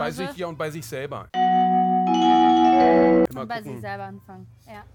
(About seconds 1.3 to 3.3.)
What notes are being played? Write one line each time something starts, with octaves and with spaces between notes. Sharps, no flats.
F#3 B3 F#4 F#5
B3 E4 G#5
F#5
G#5
G#5
F#5
E5
C#5
F#3 B3 E4 B4